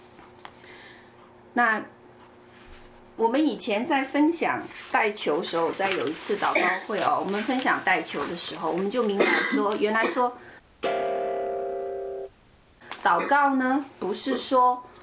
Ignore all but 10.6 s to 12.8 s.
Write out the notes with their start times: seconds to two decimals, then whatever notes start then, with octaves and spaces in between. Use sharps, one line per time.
10.84 G4 A#4 C5 C#5 E5 F5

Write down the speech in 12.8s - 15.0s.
祷告呢，不是说。